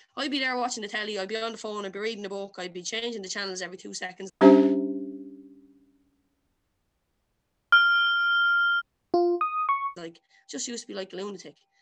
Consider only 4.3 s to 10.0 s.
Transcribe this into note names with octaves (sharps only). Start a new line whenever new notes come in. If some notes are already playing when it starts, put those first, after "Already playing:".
G3 C#4 D4 G4 C5 E5
F6
F4
D#6
C#6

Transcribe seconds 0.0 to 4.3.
I'd be there watching the telly. I'd be on the phone. I'd be reading a book. I'd be changing the channels every two seconds.